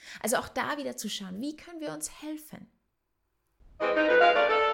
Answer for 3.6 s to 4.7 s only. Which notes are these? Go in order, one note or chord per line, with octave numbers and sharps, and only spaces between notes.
E3 G#3 C4 D#5
D#4
F2 B4
G#3 F5
A3 C#4 A#4 D5
A4